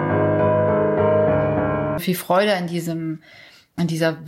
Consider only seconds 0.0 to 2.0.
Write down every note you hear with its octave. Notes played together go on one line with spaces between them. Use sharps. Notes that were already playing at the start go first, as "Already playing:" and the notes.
Already playing: G#1 F3 B4
G#2
G#2 B4
G#2 A4
G#2 A#4
D2
D2